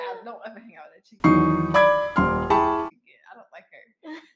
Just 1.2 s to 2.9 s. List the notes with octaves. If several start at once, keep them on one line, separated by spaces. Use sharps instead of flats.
E2 D#3 F#3 D#4 C#6 C7
D5 B5 D6 G#6
D#1 C6 F6
E4 G#4 G5 A5 B5 C#6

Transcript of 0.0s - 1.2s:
I don't ever hang out with that chick